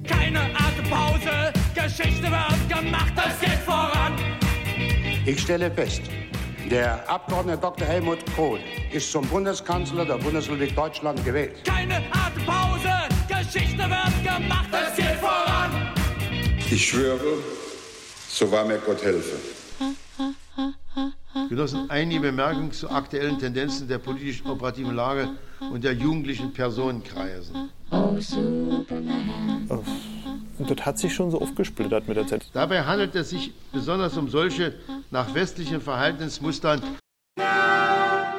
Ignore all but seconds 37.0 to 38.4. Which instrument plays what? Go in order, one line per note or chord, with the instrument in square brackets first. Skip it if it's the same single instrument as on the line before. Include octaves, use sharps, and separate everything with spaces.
[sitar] A#2 [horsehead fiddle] G4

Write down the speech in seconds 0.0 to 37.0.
Keine Atempause, Geschichte wird gemacht, es geht voran. Ich stelle fest, der Abgeordnete Dr. Helmut Kohl ist zum Bundeskanzler der Bundesrepublik Deutschland gewählt. Keine Atempause, Geschichte wird gemacht, es geht voran. Ich schwöre, so wahr mir Gott helfe. Genossen, einige Bemerkungen zu aktuellen Tendenzen der politischen operativen Lage und der jugendlichen Personenkreise. Und das hat sich schon so aufgesplittert mit der Zeit. Dabei handelt es sich besonders um solche nach westlichen Verhaltensmustern